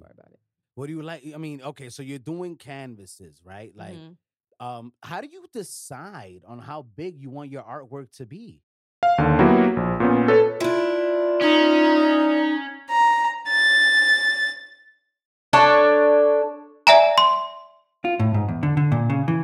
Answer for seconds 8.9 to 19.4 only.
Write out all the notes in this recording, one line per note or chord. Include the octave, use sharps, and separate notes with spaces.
F5
D#2 D3
F#3 A#3 B3 E4 F#4 G4
A#1
A#2 B3 C#4
A4 B4 C#5
D4 E4 F4
C#4 D#4
A#5
A6
D4 A4 C#5
D5 E5 G#5 A#5
C6
F4
A2
G#2
E2
D3
D3
A#2
C#3
E3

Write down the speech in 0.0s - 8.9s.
part about it. What do you like? I mean, okay, so you're doing canvases, right? Like, Mhm. um, how do you decide on how big you want your artwork to be?